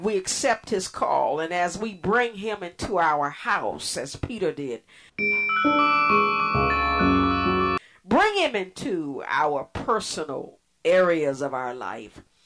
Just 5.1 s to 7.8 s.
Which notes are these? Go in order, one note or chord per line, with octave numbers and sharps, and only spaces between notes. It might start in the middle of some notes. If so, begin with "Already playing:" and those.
G#3 D7
E6
F#6
D4 E6
D6
G#3 C#6
D6
C#2
A6
F#2 F#6
D6
E6
F#3
D6